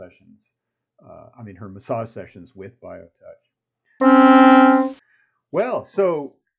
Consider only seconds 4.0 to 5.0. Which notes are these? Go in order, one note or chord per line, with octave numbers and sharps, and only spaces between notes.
C4 C#4